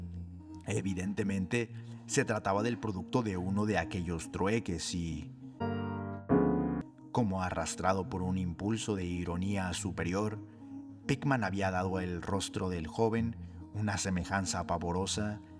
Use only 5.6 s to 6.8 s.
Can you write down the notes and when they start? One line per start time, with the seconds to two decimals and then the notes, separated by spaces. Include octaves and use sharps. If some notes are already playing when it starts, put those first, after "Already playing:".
Already playing: G2 D3 G3 A#3 A#5
6.29 D2 C#3 F3 G#3 B3